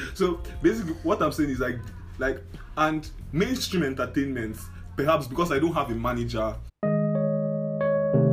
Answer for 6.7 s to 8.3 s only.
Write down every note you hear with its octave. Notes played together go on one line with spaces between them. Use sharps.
D#3 G#3 D#5
C#5
C#5
C3 D#3 A3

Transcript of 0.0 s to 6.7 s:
so basically what I'm saying is like like and mainstream entertainment perhaps because I don't have a manager